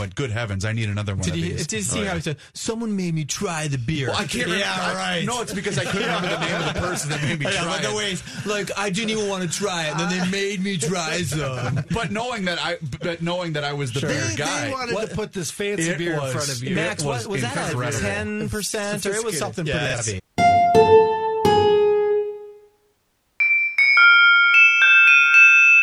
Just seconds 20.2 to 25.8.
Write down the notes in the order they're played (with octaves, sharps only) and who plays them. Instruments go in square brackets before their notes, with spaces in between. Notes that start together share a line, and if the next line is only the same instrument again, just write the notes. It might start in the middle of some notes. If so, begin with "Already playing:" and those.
[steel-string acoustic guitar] F5
A4
G#4
[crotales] D7
C#7
F6
E7
G6
D#7
E7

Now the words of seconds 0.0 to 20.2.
went, "Good heavens, I need another one Did of you, these." did you see how he said, someone made me try the beer? Well, I can't remember. Yeah, I- right. No, it's because I couldn't remember the name of the person that made me Yeah, try but the it. ways, like I didn't even want to try it, and then they made me try some. But knowing that I, but knowing that I was the beer they, guy, they wanted What- to put this fancy It beer was- in front of you. Max, was what was that? incredible. Ten percent, or it was something Yeah, pretty heavy.